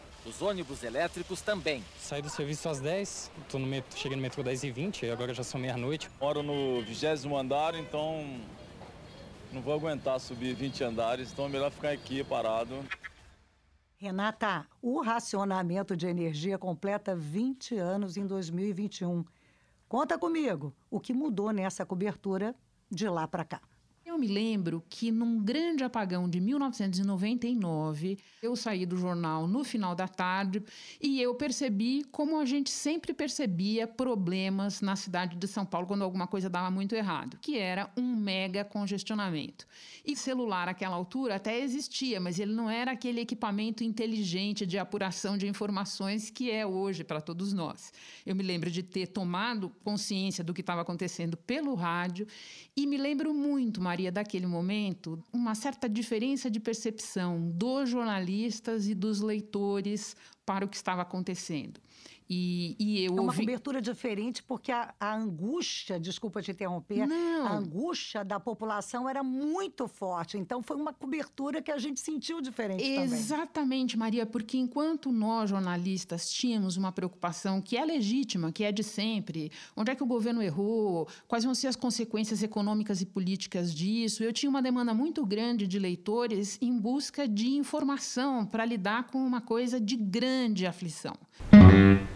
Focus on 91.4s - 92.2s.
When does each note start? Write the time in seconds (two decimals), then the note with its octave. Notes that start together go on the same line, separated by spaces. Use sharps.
91.53 G#3
91.60 F#2
91.68 G2